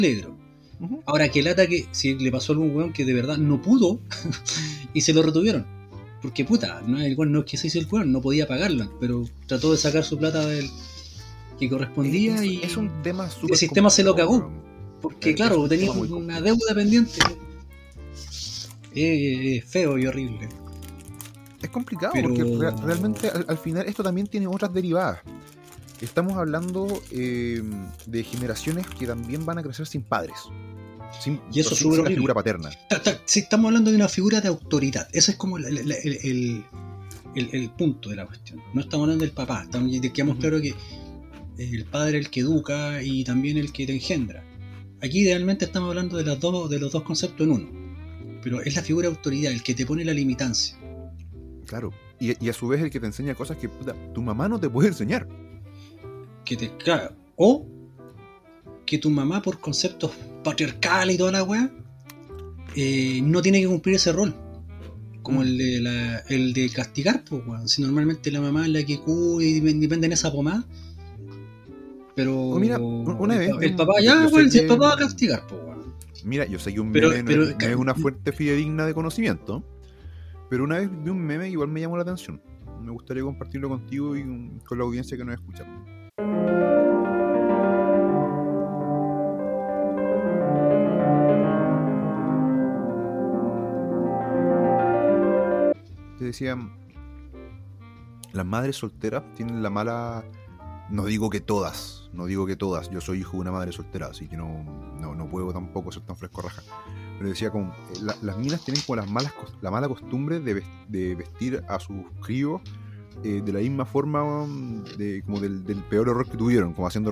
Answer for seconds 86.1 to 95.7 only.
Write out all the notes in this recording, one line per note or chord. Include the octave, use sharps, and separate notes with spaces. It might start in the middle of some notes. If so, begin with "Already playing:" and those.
G#3
F3
F4
D4
A#3
G3
F4
D4
A#3
G3
F4
D4
G3
D3
D3
D4
G3
D3
D3
G4
D4
G3
C5
G4
D4
G3
C5
G#3
F3
D3
D4
G#3
F3
D3
D4
G#3
D#3
C3
C3
G#3
D#3
C3
C3
C4
G3
A#2
F4
C4
G3
A#2
F4
C4
F3
A#2
G4
C4
F3
A#2
G4
F4
D4
G3
C5
F4
D4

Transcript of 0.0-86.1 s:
alegro. Ahora, que lata que si le pasó a algún weón que de verdad no pudo y se lo retuvieron. Porque puta, no, el weón no es que se hizo el weón, no podía pagarla, pero trató de sacar su plata del que correspondía y es un tema el sistema se lo cagó. Porque claro, tenía una deuda pendiente. Es feo y horrible. Es complicado porque realmente al, final esto también tiene otras derivadas. Estamos hablando eh, de generaciones que también van a crecer sin padres. Sin, y eso sin, una figura paterna. Si estamos hablando de una figura de autoridad, ese es como el, punto de la cuestión. No estamos hablando del papá, estamos, quedamos claro que el padre el que educa y también el que te engendra. Aquí idealmente estamos hablando de, las dos, de los dos conceptos en uno. Pero es la figura de autoridad, el que te pone la limitancia. Claro. Y, a su vez el que te enseña cosas que tu mamá no te puede enseñar. Que te caga. O que tu mamá, por conceptos patriarcales y toda la weá, eh, no tiene que cumplir ese rol. Como mm. el, de el de castigar, pues, weón. Si normalmente la mamá es la que cuida y depende en esa pomada pero. mira, una vez. El, papá, ya, güey, si el papá va a castigar, pues, Mira, yo sé que un meme no, es, una fuente fidedigna de conocimiento, pero una vez vi un meme que igual me llamó la atención. Me gustaría compartirlo contigo y con la audiencia que nos escucha.